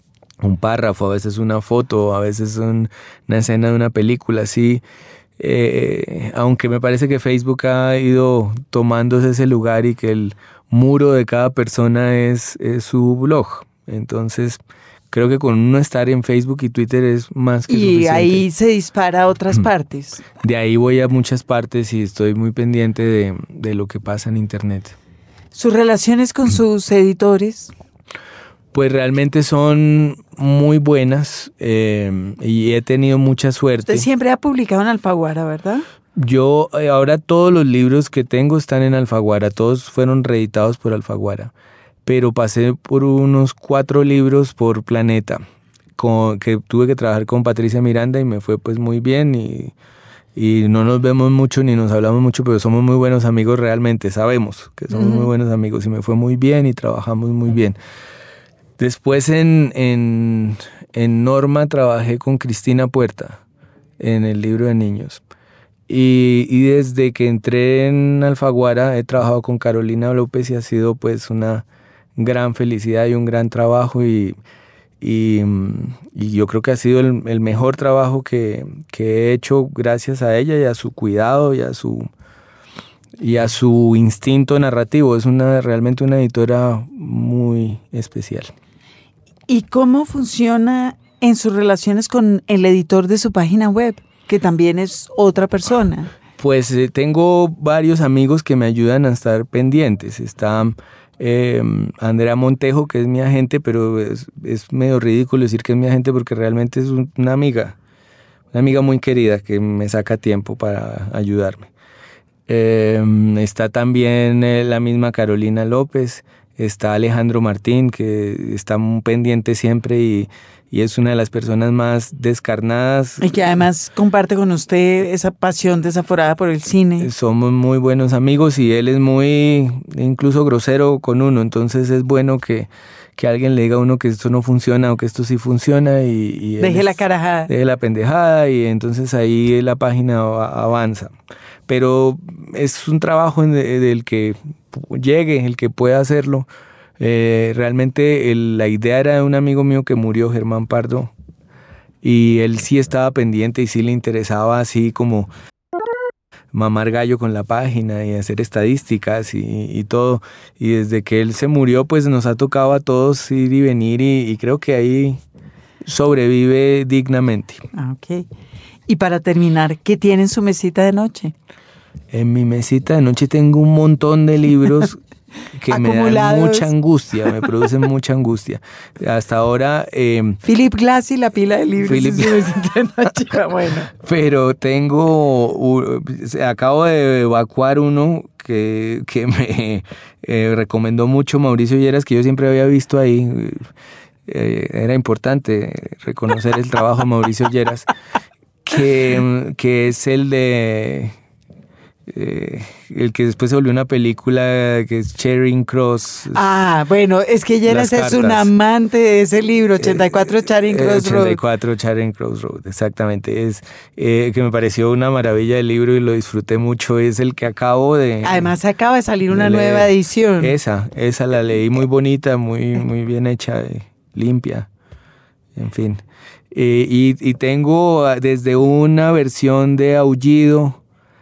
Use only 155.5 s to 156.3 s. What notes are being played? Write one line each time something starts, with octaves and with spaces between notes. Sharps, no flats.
F4
A4
A#4
B4